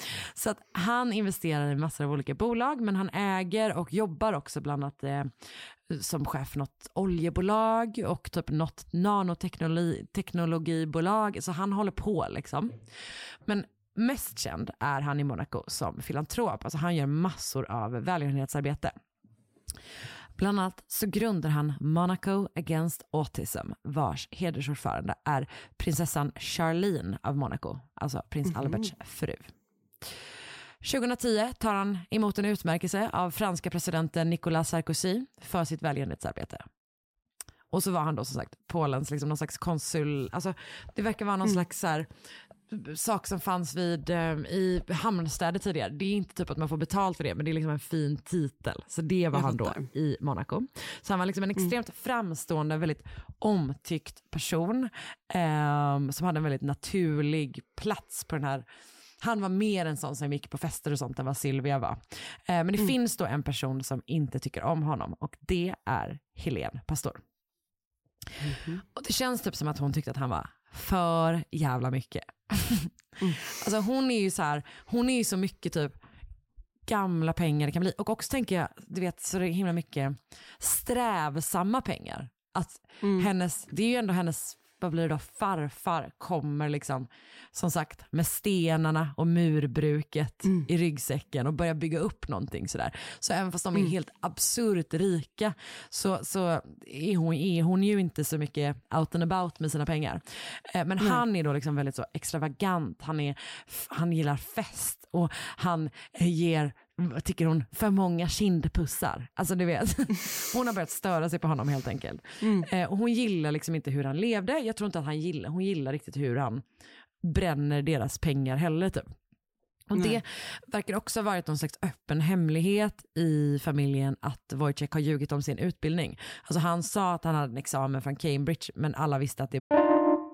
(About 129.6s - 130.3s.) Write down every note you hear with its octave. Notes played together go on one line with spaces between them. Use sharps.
D4 D#4 F4